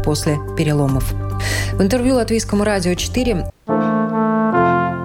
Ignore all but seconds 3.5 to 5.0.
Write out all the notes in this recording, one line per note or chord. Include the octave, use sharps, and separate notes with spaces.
E3 A3 A#3 D4 A4 C5
A3
F2 C3 F3 A3 F4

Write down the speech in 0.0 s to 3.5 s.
после переломов. В интервью Латвийскому радио 4